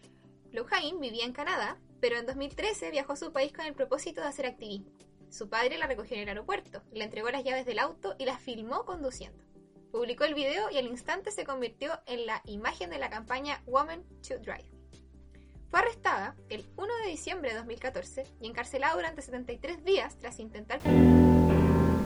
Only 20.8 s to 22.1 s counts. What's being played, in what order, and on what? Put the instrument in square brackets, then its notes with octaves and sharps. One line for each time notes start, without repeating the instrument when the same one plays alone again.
[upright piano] E1 [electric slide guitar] B3 D4
[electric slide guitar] A2 C3 G3